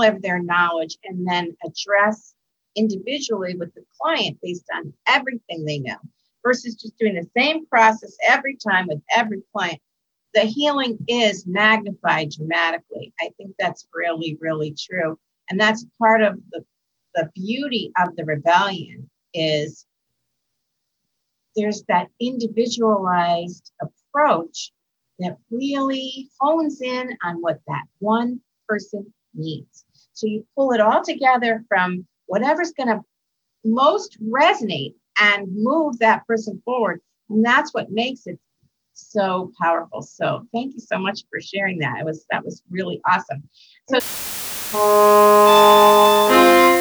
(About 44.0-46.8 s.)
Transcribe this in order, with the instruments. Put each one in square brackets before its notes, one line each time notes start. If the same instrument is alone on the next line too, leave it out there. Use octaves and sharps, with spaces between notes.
[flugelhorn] G#3
[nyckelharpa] A5
C4 F4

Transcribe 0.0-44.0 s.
of their knowledge and then address individually with the client based on everything they know versus just doing the same process every time with every client the healing is magnified dramatically. I think that's really, really true. And that's part of the, the beauty of the rebellion is there's that individualized approach that really hones in on what that one person needs. So you pull it all together from whatever's going to most resonate and move that person forward. And that's what makes it so powerful. So thank you so much for sharing that. It was that was really awesome. So